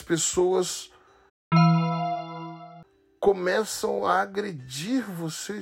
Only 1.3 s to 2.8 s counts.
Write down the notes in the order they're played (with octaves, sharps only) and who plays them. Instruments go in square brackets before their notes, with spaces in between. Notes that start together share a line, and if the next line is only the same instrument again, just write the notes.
[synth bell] E3 F5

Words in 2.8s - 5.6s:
começam a agredir você